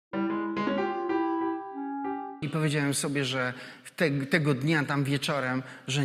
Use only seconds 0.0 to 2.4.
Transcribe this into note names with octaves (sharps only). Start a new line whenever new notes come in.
G3 E4
G#3
G#3
C#4
F4 G4
F4
E4 G4
G4
C#4
G4